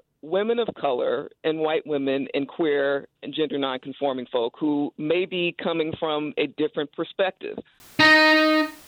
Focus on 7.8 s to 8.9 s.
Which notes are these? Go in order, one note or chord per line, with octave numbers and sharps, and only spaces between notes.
D#4 A#5